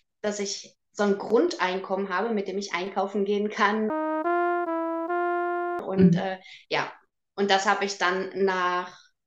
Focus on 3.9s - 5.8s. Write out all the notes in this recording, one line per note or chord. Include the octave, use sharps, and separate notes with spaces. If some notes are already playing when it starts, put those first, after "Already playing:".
Already playing: D#4
F4
E4
F4